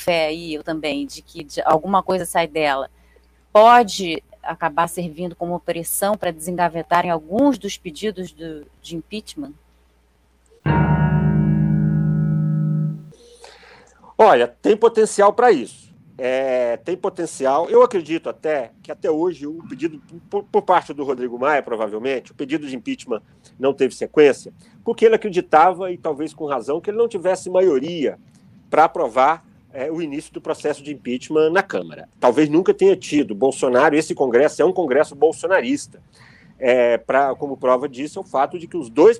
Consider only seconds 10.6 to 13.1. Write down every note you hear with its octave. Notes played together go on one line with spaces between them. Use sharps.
D2 G#2 D#3 F#3 G#3 A#4